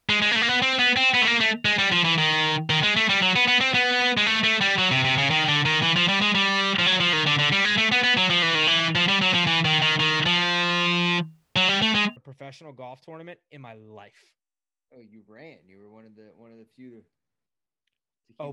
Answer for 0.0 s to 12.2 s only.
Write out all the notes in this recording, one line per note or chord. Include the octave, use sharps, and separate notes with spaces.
G#3
G#3
A#3
A3
A#3
B3
C4
B3
C4
B3
A3
A#3
A3
G#3
G3
F3
E3
D#3
D#3
G#3
A3
G3
F#3
B3
B3
C4
B3
G#3
A3
A3
G3
F#3
C3
C3
C#3
D#3
D3
D#3
E3
F3
G3
G#3
G3
F3
F#3
F3
D#3
D3
D3
G3
G#3
A3
B3
B3
F#3
F3
E3
D#3
E3
F3
G3
F#3
F3
E3
D#3
D#3
D#3
F3
F#3
G3
A3
G#3